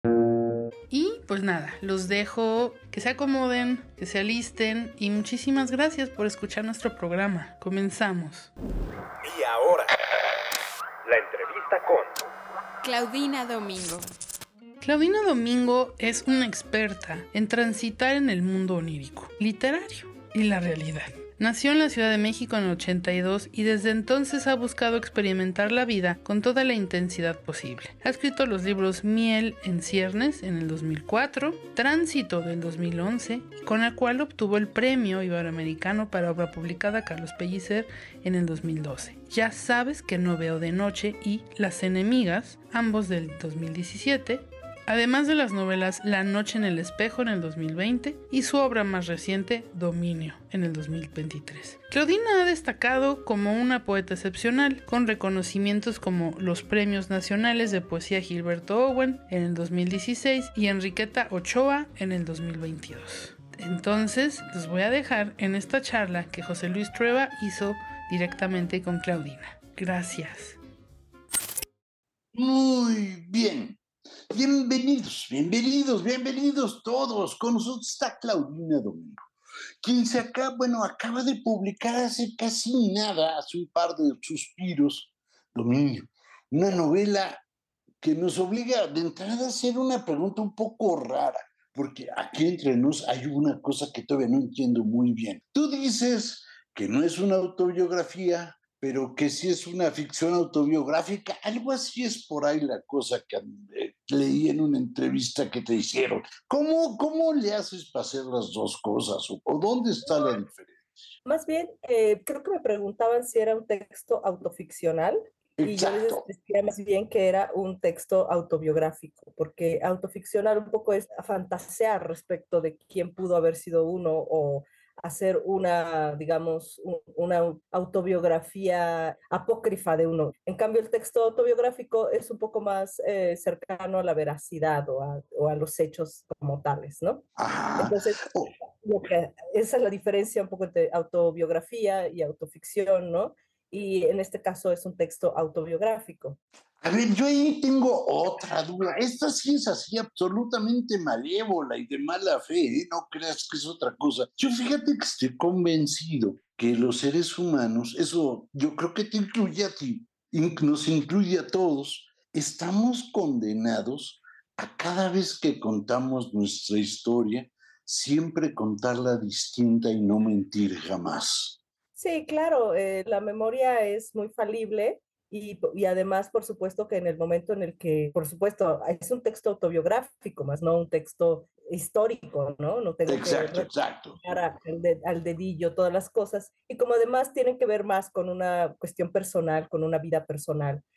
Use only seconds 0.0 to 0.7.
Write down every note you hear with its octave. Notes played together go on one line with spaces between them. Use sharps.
A#2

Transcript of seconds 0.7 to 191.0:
Y pues nada, los dejo que se acomoden, que se alisten y muchísimas gracias por escuchar nuestro programa. Comenzamos. Y ahora, la entrevista con Claudina Domingo. Claudina Domingo es una experta en transitar en el mundo onírico, literario y la realidad. Nació en la Ciudad de México en el 82 y desde entonces ha buscado experimentar la vida con toda la intensidad posible. Ha escrito los libros Miel en ciernes en el 2004, Tránsito del 2011, con el cual obtuvo el Premio Iberoamericano para obra publicada Carlos Pellicer en el 2012. Ya sabes que no veo de noche y Las enemigas, ambos del 2017, además de las novelas La Noche en el Espejo en el 2020 y su obra más reciente Dominio en el 2023. Claudina ha destacado como una poeta excepcional, con reconocimientos como los Premios Nacionales de Poesía Gilberto Owen en el 2016 y Enriqueta Ochoa en el 2022. Entonces, los voy a dejar en esta charla que José Luis Trueba hizo directamente con Claudina. Gracias. Muy bien. Bienvenidos, bienvenidos, bienvenidos todos. Con nosotros está Claudina Domingo, quien se acaba, bueno, acaba de publicar hace casi nada, hace un par de suspiros, Domingo, una novela que nos obliga de entrada a hacer una pregunta un poco rara, porque aquí entre nos hay una cosa que todavía no entiendo muy bien. Tú dices que no es una autobiografía, pero que sí es una ficción autobiográfica, algo así es por ahí la cosa que eh, leí en una entrevista que te hicieron. ¿Cómo, cómo le haces para hacer las dos cosas o, o dónde está la diferencia? Más bien, eh, creo que me preguntaban si era un texto autoficcional y yo les Exacto. decía más bien que era un texto autobiográfico, porque autoficcional un poco es fantasear respecto de quién pudo haber sido uno o hacer una, digamos, un- una autobiografía apócrifa de uno. En cambio, el texto autobiográfico es un poco más eh, cercano a la veracidad o a, o a los hechos como tales, ¿no? Ajá. Entonces, Oh. lo que- esa es la diferencia un poco entre autobiografía y autoficción, ¿no? Y en este caso es un texto autobiográfico. A ver, yo ahí tengo otra duda. Esta sí es así absolutamente malévola y de mala fe, ¿eh? no creas que es otra cosa. Yo fíjate que estoy convencido que los seres humanos, eso yo creo que te incluye a ti, nos incluye a todos, estamos condenados a cada vez que contamos nuestra historia, siempre contarla distinta y no mentir jamás. Sí, claro, eh, la memoria es muy falible y, y, además, por supuesto, que en el momento en el que, por supuesto, es un texto autobiográfico, más no un texto histórico, ¿no? No tengo exacto, que exacto. Al, al, dedillo todas las cosas. Y como además tienen que ver más con una cuestión personal, con una vida personal,